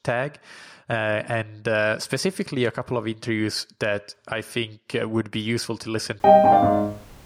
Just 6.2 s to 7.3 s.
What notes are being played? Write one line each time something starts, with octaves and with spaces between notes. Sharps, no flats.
G3 D#5 G5
G#2 G5
D5 F5
G#2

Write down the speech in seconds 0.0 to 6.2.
tag. Uh, and uh, specifically a couple of interviews that I think uh, would be useful to listen